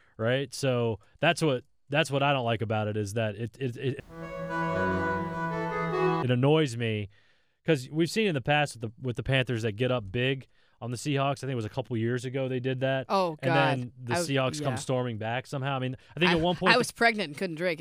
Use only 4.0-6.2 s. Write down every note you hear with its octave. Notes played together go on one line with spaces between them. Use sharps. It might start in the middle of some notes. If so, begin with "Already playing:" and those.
E3
C#5
E3
E3 B4
C#5
F#2
B4
E3 B4
E3
E3 B4
E3 A4
E3 G#4
E3 F#4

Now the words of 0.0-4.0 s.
right? So that's what that's what I don't like about it is that it it, it